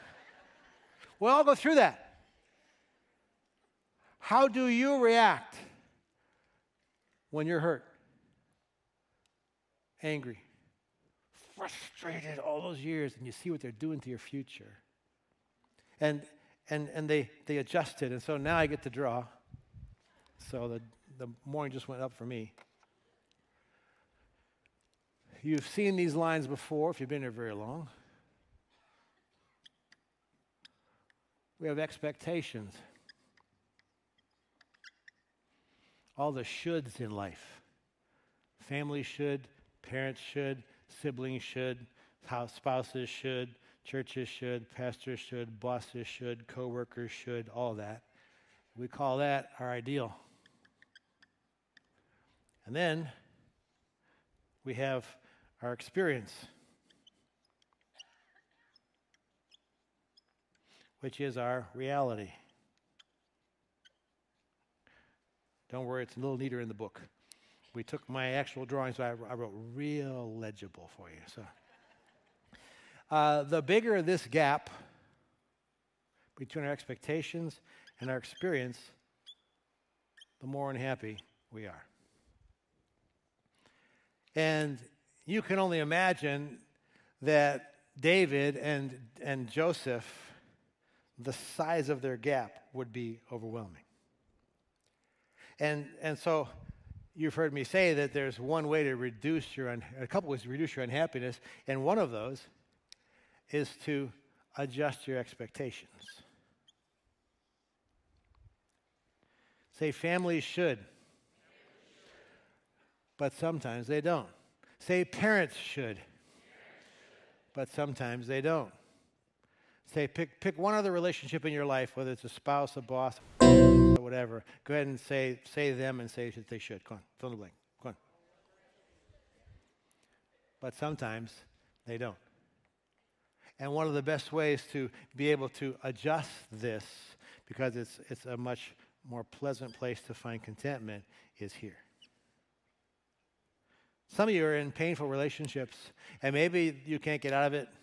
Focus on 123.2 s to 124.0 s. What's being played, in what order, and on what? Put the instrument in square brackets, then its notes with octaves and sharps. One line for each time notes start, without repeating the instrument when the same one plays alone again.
[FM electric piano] C2 B2 F#3 B3 E4 C5